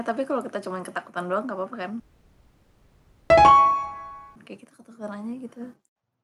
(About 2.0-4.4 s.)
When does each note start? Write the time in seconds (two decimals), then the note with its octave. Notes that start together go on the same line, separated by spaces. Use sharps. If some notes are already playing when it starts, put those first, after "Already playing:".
3.30 E5
3.37 G#5
3.45 C#6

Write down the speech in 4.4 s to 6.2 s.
Kayak kita ketakutan aja gitu.